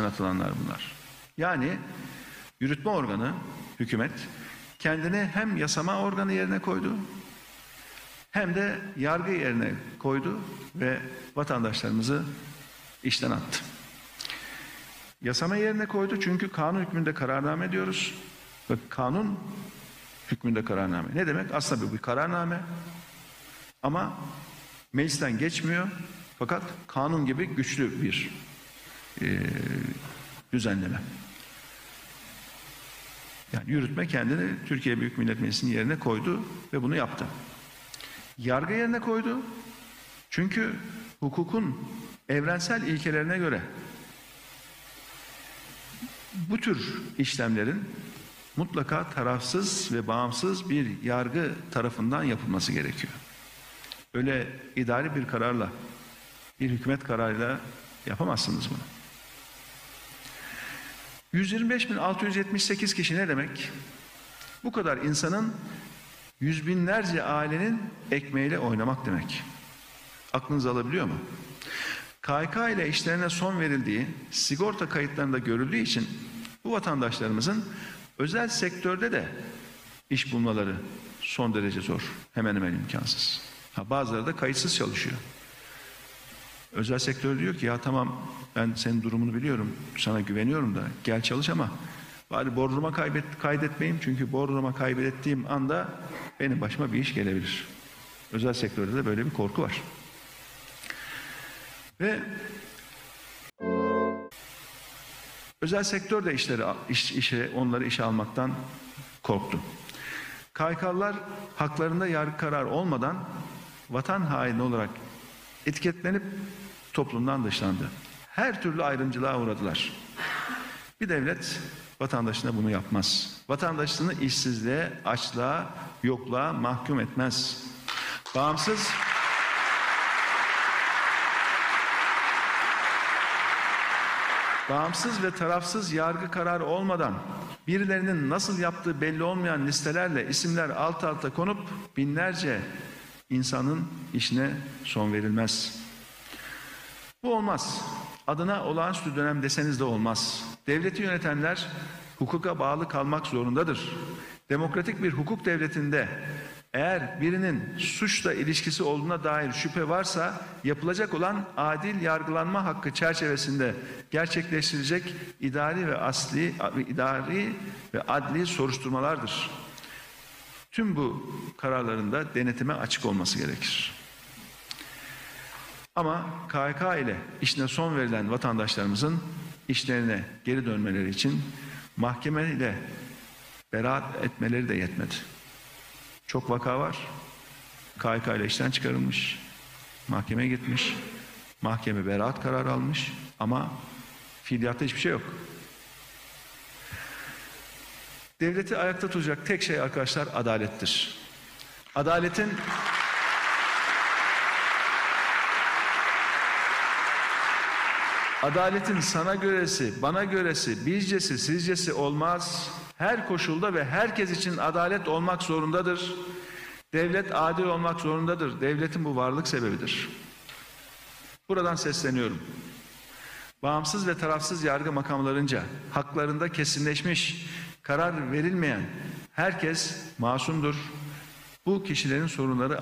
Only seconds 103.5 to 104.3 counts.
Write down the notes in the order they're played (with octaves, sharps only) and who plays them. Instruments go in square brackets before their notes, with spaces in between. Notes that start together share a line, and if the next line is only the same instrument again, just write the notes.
[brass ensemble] F#2 A3 C5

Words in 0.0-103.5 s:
atılanlar bunlar. Yani yürütme organı, hükümet kendini hem yasama organı yerine koydu hem de yargı yerine koydu ve vatandaşlarımızı işten attı. Yasama yerine koydu çünkü kanun hükmünde kararname diyoruz. Ve kanun hükmünde kararname. Ne demek? Aslında bu bir kararname ama meclisten geçmiyor fakat kanun gibi güçlü bir e, düzenleme. Yani yürütme kendini Türkiye Büyük Millet Meclisi'nin yerine koydu ve bunu yaptı. Yargı yerine koydu. Çünkü hukukun evrensel ilkelerine göre bu tür işlemlerin mutlaka tarafsız ve bağımsız bir yargı tarafından yapılması gerekiyor. Öyle idari bir kararla, bir hükümet kararıyla yapamazsınız bunu. 125.678 kişi ne demek? Bu kadar insanın yüz binlerce ailenin ekmeğiyle oynamak demek. Aklınız alabiliyor mu? KK ile işlerine son verildiği sigorta kayıtlarında görüldüğü için bu vatandaşlarımızın özel sektörde de iş bulmaları son derece zor. Hemen hemen imkansız. Ha, bazıları da kayıtsız çalışıyor. Özel sektör diyor ki ya tamam ben senin durumunu biliyorum sana güveniyorum da gel çalış ama bari bordroma kaybet, kaydetmeyeyim çünkü bordroma kaybettiğim anda benim başıma bir iş gelebilir. Özel sektörde de böyle bir korku var. Ve